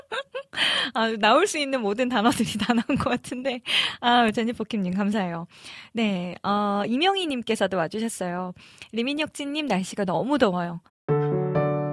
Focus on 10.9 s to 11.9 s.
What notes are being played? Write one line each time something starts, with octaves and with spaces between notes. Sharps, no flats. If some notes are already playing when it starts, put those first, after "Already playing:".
D3 A4
F#3
D3 D5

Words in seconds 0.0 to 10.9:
아, 나올 수 있는 모든 단어들이 다 나온 것 같은데. 아, 제니퍼 킴님, 감사해요. 네, 어, 이명희님께서도 와주셨어요. 리민혁진님, 날씨가 너무 더워요.